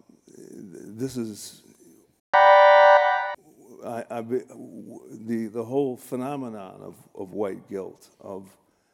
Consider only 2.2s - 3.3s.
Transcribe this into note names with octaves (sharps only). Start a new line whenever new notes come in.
D5 F#5 G5 A#5 B5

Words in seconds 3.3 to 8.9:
I, I, the, the whole phenomenon of, of white guilt, of